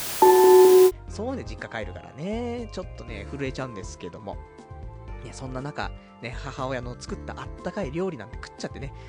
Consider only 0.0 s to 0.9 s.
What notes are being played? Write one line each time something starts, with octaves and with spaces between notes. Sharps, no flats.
F#4 A5
F#4
F#4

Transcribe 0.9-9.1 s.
そうね、実家帰るからね、ちょっとね、震えちゃうんですけども。ね、そんな中、ね、母親の作ったあったかい料理なんて食っちゃってね、